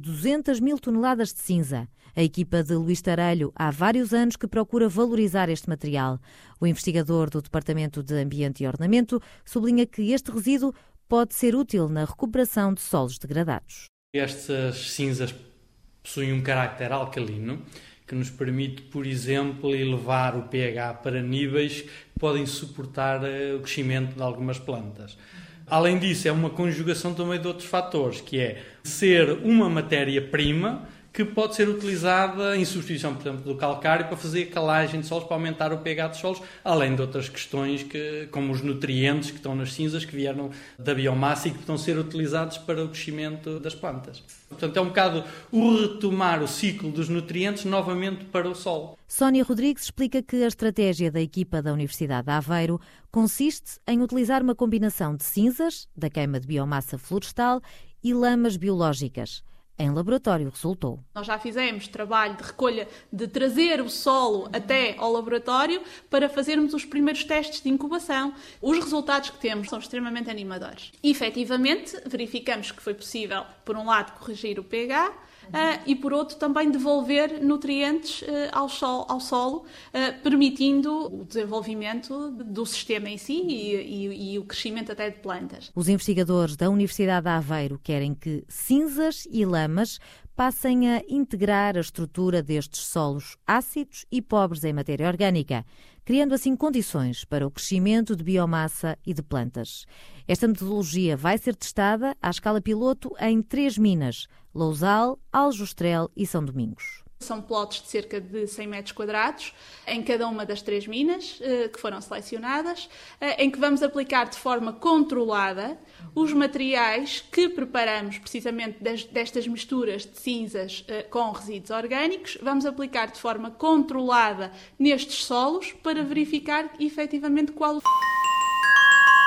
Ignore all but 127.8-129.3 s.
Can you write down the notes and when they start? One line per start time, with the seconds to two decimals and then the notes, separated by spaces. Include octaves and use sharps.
127.86 C6
128.02 A#6
128.24 F7
128.41 F7
128.63 G#6
128.76 C#6
128.92 F7
129.07 C6